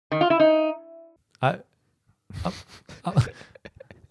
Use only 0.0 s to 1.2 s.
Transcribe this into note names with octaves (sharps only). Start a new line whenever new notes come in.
D#3
F4
E4
D#4